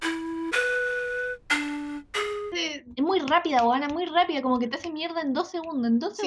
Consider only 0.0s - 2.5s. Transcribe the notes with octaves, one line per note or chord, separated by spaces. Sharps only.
E4
B4
D4
G#4